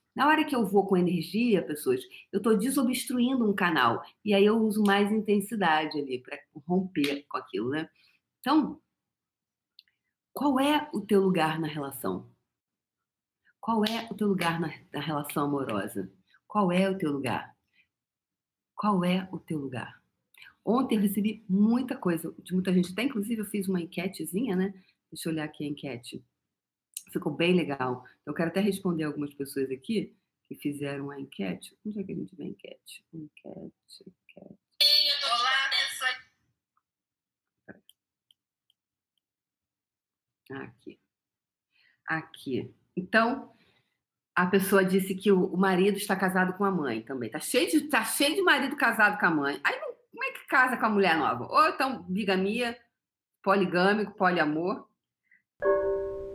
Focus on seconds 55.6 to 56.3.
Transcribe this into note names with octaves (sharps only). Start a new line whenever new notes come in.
E4 G4 C5 D5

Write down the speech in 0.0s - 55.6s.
Na hora que eu vou com energia, pessoas, eu estou desobstruindo um canal. E aí eu uso mais intensidade ali para romper com aquilo, né? Então, Qual é o teu lugar na relação? Qual é o teu lugar na, na relação amorosa? Qual é o teu lugar? Qual é o teu lugar? Ontem eu recebi muita coisa de muita gente. Até inclusive eu fiz uma enquetezinha, né? Deixa eu olhar aqui a enquete. Ficou bem legal. Então, eu quero até responder algumas pessoas aqui que fizeram a enquete. Onde é que a gente vê a enquete? Enquete, enquete. Olá, pessoal. Aqui. Aqui. Então, a pessoa disse que o, marido está casado com a mãe também. Tá cheio de, tá cheio de marido casado com a mãe. Aí, como é que casa com a mulher nova? Ou então, bigamia, poligâmico, poliamor